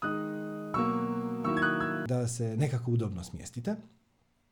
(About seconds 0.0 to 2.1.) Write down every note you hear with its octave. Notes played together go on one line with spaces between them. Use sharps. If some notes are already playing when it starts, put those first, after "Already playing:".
D#3 G#3 D#4 D#6 F#6
B2 F#3 A#3 C#6 E6
D#3 F#3 A#3 E4 C#6 E6
G#6
D#6 F#6
E6 G#6